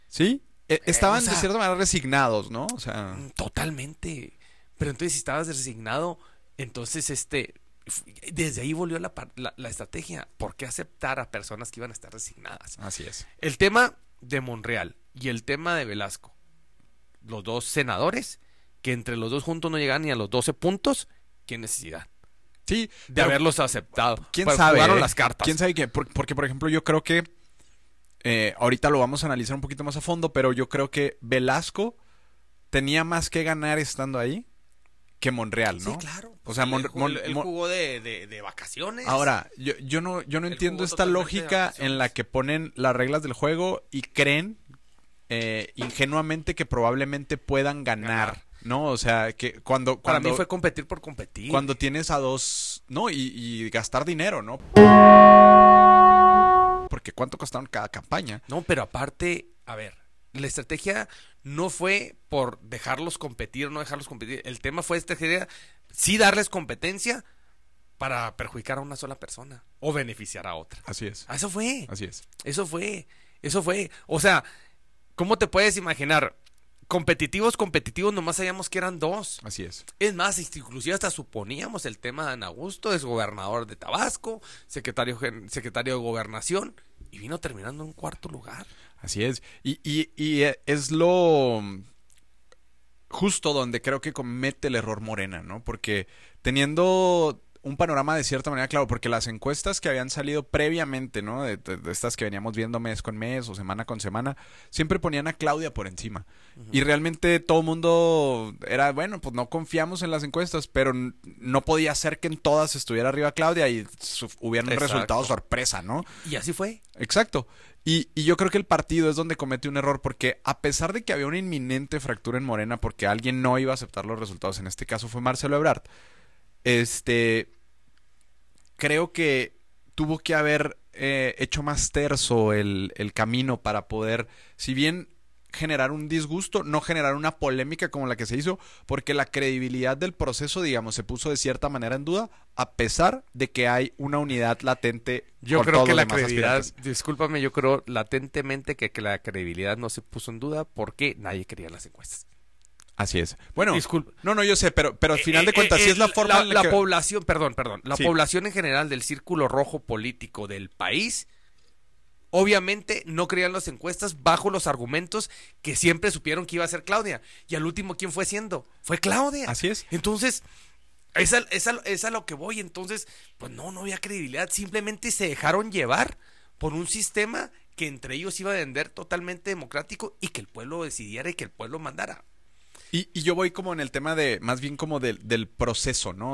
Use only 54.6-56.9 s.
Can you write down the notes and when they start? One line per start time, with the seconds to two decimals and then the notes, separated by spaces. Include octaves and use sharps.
54.76 G#3 F#4